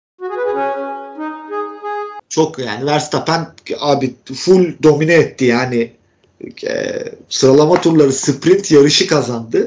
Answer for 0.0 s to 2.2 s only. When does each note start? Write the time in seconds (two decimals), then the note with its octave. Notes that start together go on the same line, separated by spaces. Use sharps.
0.21 F#4
0.29 G#4
0.37 B4
0.45 G#4
0.53 C#4
1.18 D#4
1.50 G#4
1.83 G#4